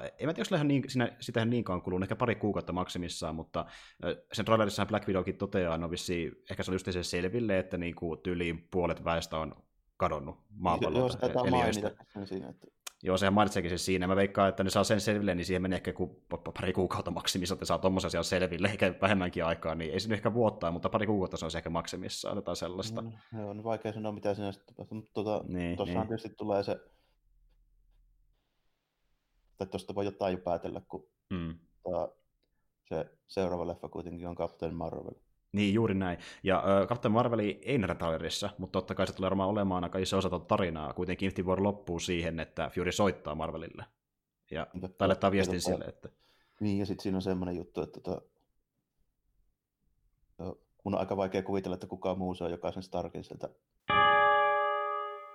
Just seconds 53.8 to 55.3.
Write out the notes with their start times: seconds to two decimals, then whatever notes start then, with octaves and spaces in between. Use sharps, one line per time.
53.90 G#4 D5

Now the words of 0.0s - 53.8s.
en tiedä, ihan niin, siinä, sitähän niinkaan kulunut, ehkä pari kuukautta maksimissaan, mutta äh, sen trailerissahan Black Widowkin toteaa, no vissiin, ehkä se oli just se selville, että niin kuin tyyliin puolet väestä on kadonnut Joo, maapallolta. se taitaa eliöistä. mainita sen siinä, että Joo, sehän mainitseekin sen siinä. Mä veikkaan, että ne saa sen selville, niin siihen menee ehkä pari kuukautta maksimissa, että saa tommosen asian selville, eikä vähemmänkin aikaa, niin ei se ehkä vuottaa, mutta pari kuukautta se on ehkä maksimissaan jotain sellaista. Mm, Joo, on vaikea sanoa, mitä siinä sitten tapahtuu, mutta tota, Niin, niin. tietysti tulee se, tai tuosta voi jotain jo päätellä, kun Mm. tää, se seuraava leffa kuitenkin on Captain Marvel. Niin, juuri näin. Ja äh, Captain Marveli ei nähdä trailerissa, mutta totta kai se tulee varmaan olemaan aika iso osa tuota tarinaa. Kuitenkin Infinity War loppuu siihen, että Fury soittaa Marvelille. Ja tai laittaa viestin tota- sille, että Niin, ja sitten siinä on semmoinen juttu, että tota, joo, mun on aika vaikea kuvitella, että kukaan muu se on jokaisen Starkin sieltä